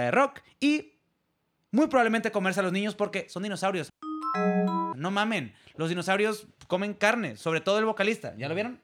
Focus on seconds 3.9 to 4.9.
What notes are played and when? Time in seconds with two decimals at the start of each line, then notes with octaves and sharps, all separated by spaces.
4.02 D#4
4.21 C6 E6
4.34 F#3 G3 G#4 D#5
4.67 E4 B5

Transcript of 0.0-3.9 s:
de rock y muy probablemente comerse a los niños porque son dinosaurios.